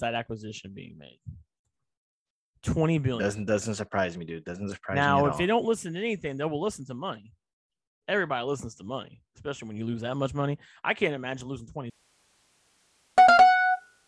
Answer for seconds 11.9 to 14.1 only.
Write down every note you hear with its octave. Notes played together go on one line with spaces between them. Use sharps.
F#5
F5
F#5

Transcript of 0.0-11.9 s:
that acquisition being made, twenty billion doesn't doesn't surprise me, dude. Doesn't surprise now, me. Now, if all. they don't listen to anything, they will listen to money. Everybody listens to money, especially when you lose that much money. I can't imagine losing twenty